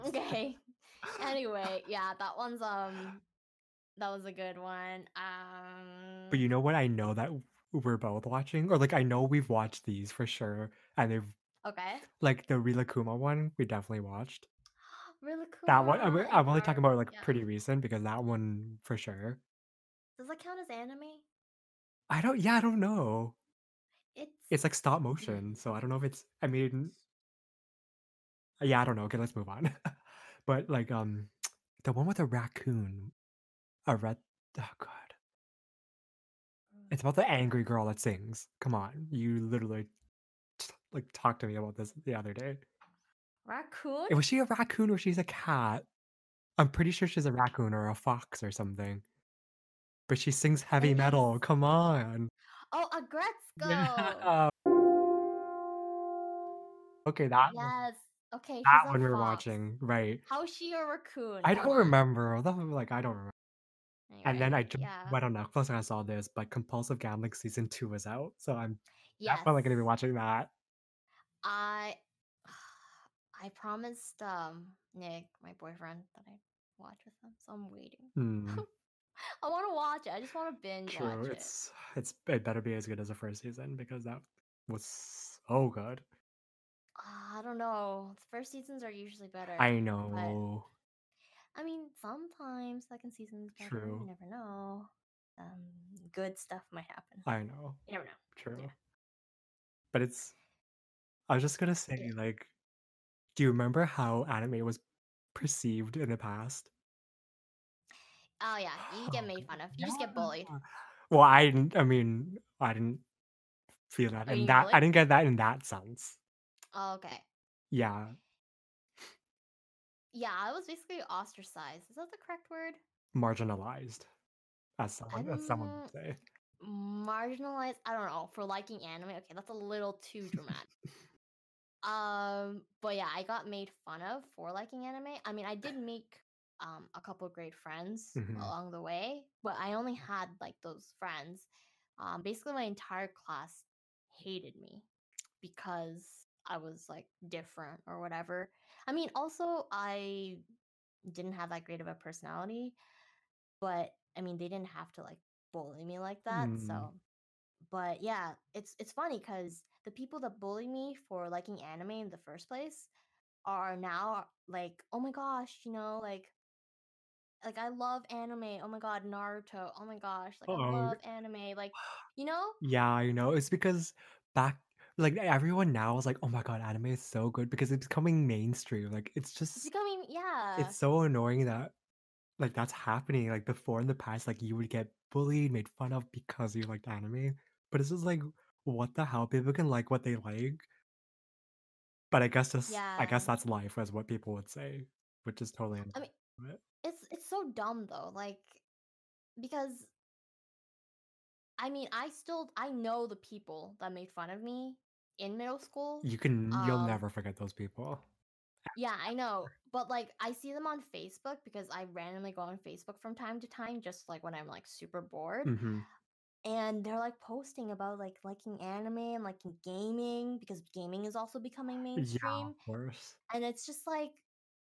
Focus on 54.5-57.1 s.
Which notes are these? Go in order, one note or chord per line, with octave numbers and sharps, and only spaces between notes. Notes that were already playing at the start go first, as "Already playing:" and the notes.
F4 G4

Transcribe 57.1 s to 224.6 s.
okay, that Yes. Okay, that one we're watching, right. How is she a raccoon? I don't remember, like I don't remem and then I just yeah. went on Netflix and I saw this, but Compulsive Gambling season 2 is out, so I'm Yes. definitely gonna be watching that. I I promised, um, Nick, my boyfriend, that I'd watch with him, so I'm waiting. Hmm. I wanna watch it, I just wanna binge True, watch it. it's it's it better be as good as the 1st season because that was so good. Uh, I don't know, the 1st seasons are usually better, I know. I mean, sometimes second season's better. You never know. Um, good stuff might happen. I know. You never know. Yeah. True. But it's I was just gonna say, Yeah. like, do you remember how anime was perceived in the past? Oh yeah, you get Oh, made fun of. You just get bullied. Well, I didn't I mean, I didn't feel that didn't that I didn't get that in that sense. Oh, okay. Yeah. Yeah, I was basically ostracized. Is that the correct word? Marginalized, as someone as someone would say. marginalized. I don't know for liking anime. Okay, that's a little too dramatic. Um, but yeah, I got made fun of for liking anime. I mean, I did make um a couple great friends Mhm. along the way, but I only had like those friends. Um, basically, my entire class hated me because I was like different or whatever. I mean, also I didn't have that great of a personality, but I mean, they didn't have to like bully me like that. Mm. So but yeah, it's it's funny because the people that bully me for liking anime in the first place are now like, oh my gosh, you know, like like I love anime. Oh my god, Naruto. Oh my gosh, like I Uh-oh. love anime. Like, you know, Yeah, you know, it's because back like, everyone now is like, "Oh my god, anime is so good," because it's becoming mainstream, like, it's it's just becoming yeah. it's so annoying that, like, that's happening, like, before in the past, like, you would get bullied, made fun of because you liked anime, but it's just like, what the hell? People can like what they like, but I guess just I guess that's life, is what people would say, which is totally I mean, it's it's so dumb though. Like because I mean, I still I know the people that made fun of me in middle school. you can you'll Um never forget those people. Yeah, I know. But like I see them on Facebook because I randomly go on Facebook from time to time just like when I'm like super bored Mhm. And they're like posting about like liking anime and liking gaming because gaming is also becoming mainstream. Yeah, of course. and it's just like